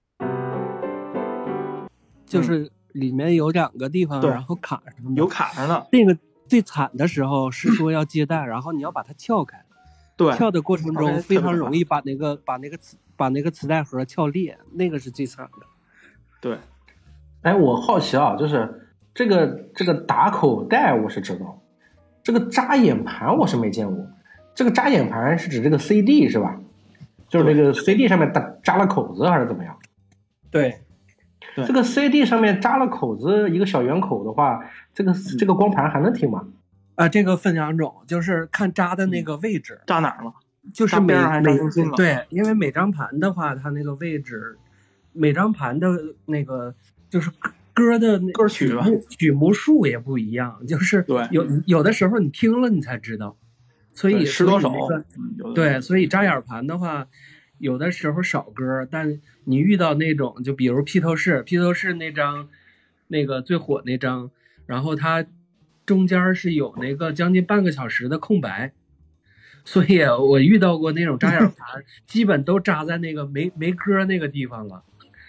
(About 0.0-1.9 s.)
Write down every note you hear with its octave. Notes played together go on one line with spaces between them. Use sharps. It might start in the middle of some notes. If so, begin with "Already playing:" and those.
C3 G3 B3 F#4
G3 C4 F#4 A4
G3 D4 A4 C5
G3 B3 E4 A4 C5
D3 G3 B3 F#4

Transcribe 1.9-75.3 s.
就是里面有两个地方，对然后卡上的。有卡上的，那个最惨的时候是说要接带， 然后你要把它撬开，对，撬的过程中非常容易把那个把那个磁把那个磁带盒撬裂，那个是最惨的。对，哎，我好奇啊，就是这个这个打口袋我是知道，这个扎眼盘我是没见过。这个扎眼盘是指这个 CD 是吧？就是那个 CD 上面打扎了口子还是怎么样？对，对这个 CD 上面扎了口子，一个小圆口的话，这个这个光盘还能听吗？啊，这个分两种，就是看扎的那个位置，扎哪儿了？就是每每对，因为每张盘的话，它那个位置，每张盘的那个就是歌歌的歌曲吧目曲目数也不一样，就是对有有的时候你听了你才知道，所以对十多首对，所以扎眼盘的话，有的时候少歌，但你遇到那种，就比如披头士，披头士那张，那个最火那张，然后它中间是有那个将近半个小时的空白，所以我遇到过那种扎眼盘， 基本都扎在那个没没歌那个地方了。